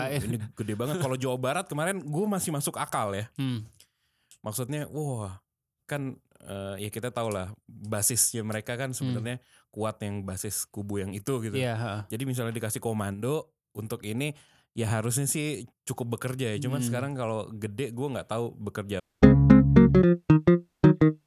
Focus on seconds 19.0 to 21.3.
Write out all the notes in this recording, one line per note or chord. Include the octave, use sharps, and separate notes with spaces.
C#2 C#3 G#3 C4
G#3 C4
F#3 A#3
F#3
F3
D#3
F3
D#3 F#3
D#3